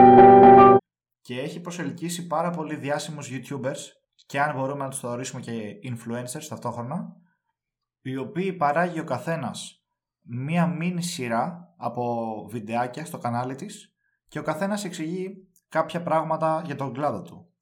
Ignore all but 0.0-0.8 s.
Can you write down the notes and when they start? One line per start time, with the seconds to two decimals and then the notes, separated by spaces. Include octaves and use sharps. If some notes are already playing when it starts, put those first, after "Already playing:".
Already playing: B2 G3 G5
0.18 G3 G5
0.42 B2 G5
0.58 D6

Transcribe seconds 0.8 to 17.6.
και έχει προσελκύσει πάρα πολύ διάσημους YouTubers και αν μπορούμε να τους θεωρήσουμε και influencers ταυτόχρονα, οι οποίοι παράγει ο καθένας μία μίνι σειρά από βιντεάκια στο κανάλι της και ο καθένας εξηγεί κάποια πράγματα για τον κλάδο του.